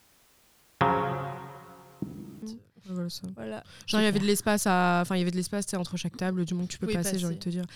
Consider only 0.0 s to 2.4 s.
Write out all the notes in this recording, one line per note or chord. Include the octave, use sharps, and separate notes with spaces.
C#3 F3 F#3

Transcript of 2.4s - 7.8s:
Ouais, voilà, ça. Voilà. Genre, il y avait de l'espace à... enfin, il y avait de l'espace entre chaque table, du moment que tu peux passer, j'ai envie de te dire.